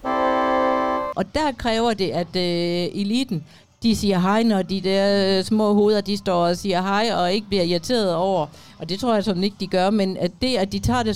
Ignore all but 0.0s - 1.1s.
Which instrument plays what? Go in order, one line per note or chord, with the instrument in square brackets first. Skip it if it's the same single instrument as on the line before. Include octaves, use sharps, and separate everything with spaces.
[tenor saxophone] C4 [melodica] E4 G4 A4 [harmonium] C5 D5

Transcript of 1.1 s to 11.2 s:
Og der kræver det, at øh, eliten de siger hej, når de der små hoveder, de står og siger hej, og ikke bliver irriteret over. Og det tror jeg sådan ikke, de gør, men at det, at de tager det